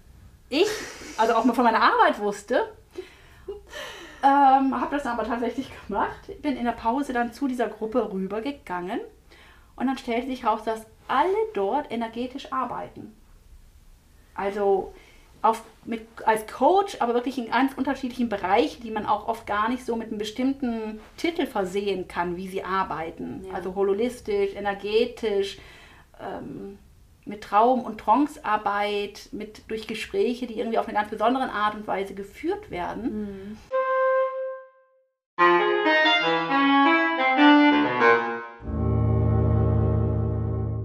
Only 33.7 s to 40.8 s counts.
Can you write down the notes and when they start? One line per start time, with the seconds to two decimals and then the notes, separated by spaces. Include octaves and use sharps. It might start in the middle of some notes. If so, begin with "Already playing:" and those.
33.73 C5
35.38 F3
35.59 G#4
35.84 D#4
36.04 F5
36.22 E3
36.49 C#4
36.84 E4
37.17 C4
37.36 D4
37.70 D2
37.83 B2
37.99 A#2
38.62 A1 D#2